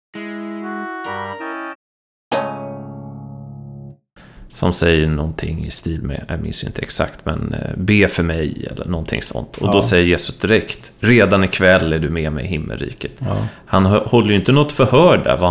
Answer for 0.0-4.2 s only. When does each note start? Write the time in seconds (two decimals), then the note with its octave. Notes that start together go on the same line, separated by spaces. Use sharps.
0.15 G#3 E4
0.63 F#4
1.06 G2 G3 A#4 B5
1.40 C#4 E4 D#5 G5 A5
2.32 C#2 G#2 A3 C#4 D#5 G#5